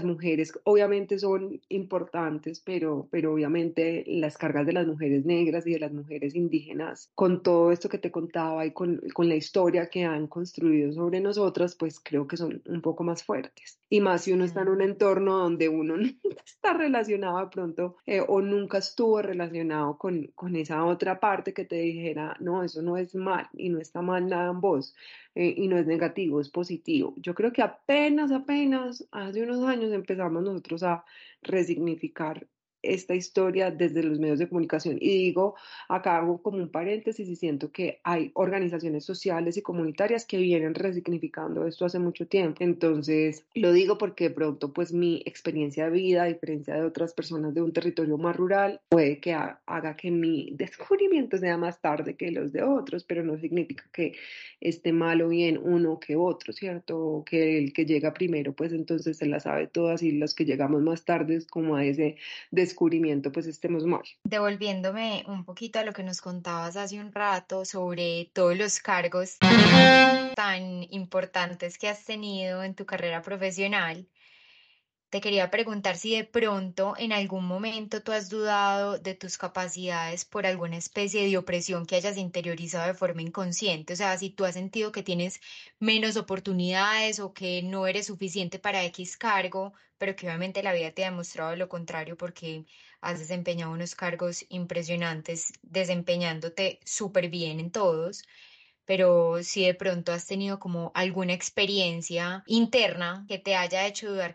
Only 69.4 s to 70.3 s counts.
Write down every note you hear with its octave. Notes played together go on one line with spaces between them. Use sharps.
F#3
A#3
G#3
F3
C4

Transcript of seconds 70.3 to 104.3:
tan importantes que has tenido en tu carrera profesional, te quería preguntar si de pronto en algún momento tú has dudado de tus capacidades por alguna especie de opresión que hayas interiorizado de forma inconsciente. O sea, si tú has sentido que tienes menos oportunidades o que no eres suficiente para X cargo, pero que obviamente la vida te ha demostrado lo contrario porque has desempeñado unos cargos impresionantes, desempeñándote súper bien en todos pero si de pronto has tenido como alguna experiencia interna que te haya hecho dudar